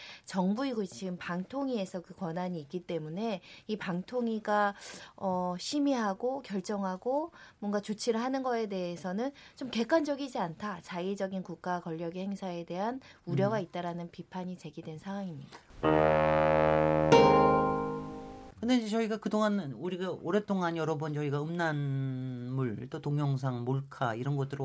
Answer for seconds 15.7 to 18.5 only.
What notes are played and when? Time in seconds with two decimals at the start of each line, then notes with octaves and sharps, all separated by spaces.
15.84 D#2 D#3
17.12 G#3 C4 A#4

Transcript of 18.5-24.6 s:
근데 이제 저희가 그동안 우리가 오랫동안 여러 번 저희가 음란물 또 동영상 몰카 이런 것들을